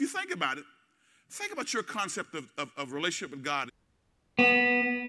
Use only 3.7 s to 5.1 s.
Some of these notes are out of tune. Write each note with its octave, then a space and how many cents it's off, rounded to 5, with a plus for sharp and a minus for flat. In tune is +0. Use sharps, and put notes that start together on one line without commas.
B3 -10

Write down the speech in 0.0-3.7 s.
you think about it, think about your concept of, of, of relationship with God